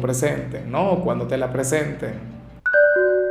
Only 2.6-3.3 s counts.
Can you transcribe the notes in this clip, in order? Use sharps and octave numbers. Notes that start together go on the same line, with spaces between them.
F#6
D5 G6
F#4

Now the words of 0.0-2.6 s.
presenten, ¿no? Cuando te la presenten.